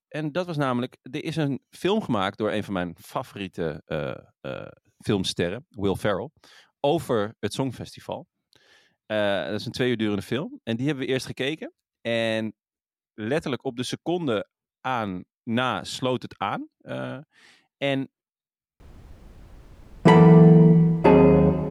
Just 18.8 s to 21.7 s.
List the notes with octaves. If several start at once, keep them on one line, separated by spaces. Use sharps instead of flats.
E3 F#3 A#3 A4 C5 B5
D#2 F#3 C4 G#4 A5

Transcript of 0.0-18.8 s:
En dat was namelijk, er is een film gemaakt door een van mijn favoriete eh, filmsterren, Will Ferrell, over het Songfestival. Dat is een twee uur durende film. En die hebben we eerst gekeken. En letterlijk op de seconde aan na sloot het aan. Eh, en